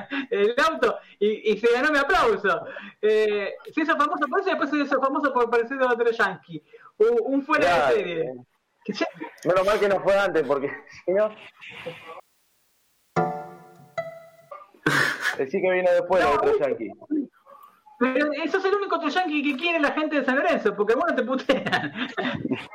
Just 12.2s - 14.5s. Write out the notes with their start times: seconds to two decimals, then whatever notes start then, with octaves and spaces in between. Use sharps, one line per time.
13.17 F3 B3 F4 A4 D5
13.98 E5